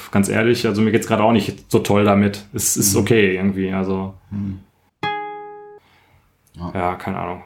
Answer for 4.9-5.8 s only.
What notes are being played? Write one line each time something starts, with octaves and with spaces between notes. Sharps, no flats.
G#4